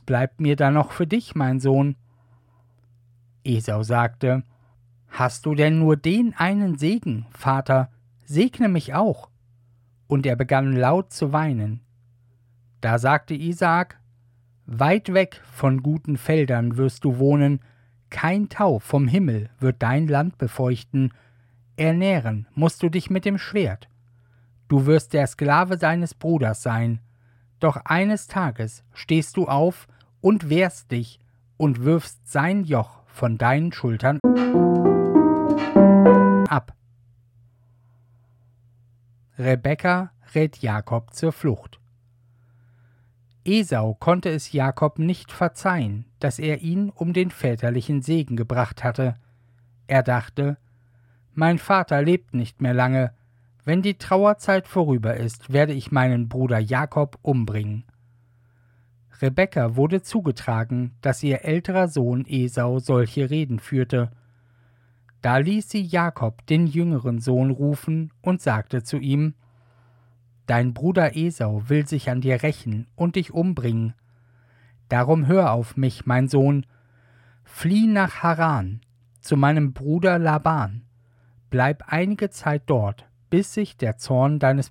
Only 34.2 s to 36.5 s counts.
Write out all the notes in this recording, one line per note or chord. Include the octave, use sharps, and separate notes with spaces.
B3
F3
G4
D#4
D4
G3
B4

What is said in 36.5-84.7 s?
ab. Rebekka, rät Jakob zur Flucht. Esau konnte es Jakob nicht verzeihen, dass er ihn um den väterlichen Segen gebracht hatte. Er dachte, mein Vater lebt nicht mehr lange, wenn die Trauerzeit vorüber ist, werde ich meinen Bruder Jakob umbringen. Rebekka wurde zugetragen, dass ihr älterer Sohn Esau solche Reden führte. Da ließ sie Jakob, den jüngeren Sohn, rufen und sagte zu ihm Dein Bruder Esau will sich an dir rächen und dich umbringen. Darum hör auf mich, mein Sohn, flieh nach Haran, zu meinem Bruder Laban. Bleib einige Zeit dort, bis sich der Zorn deines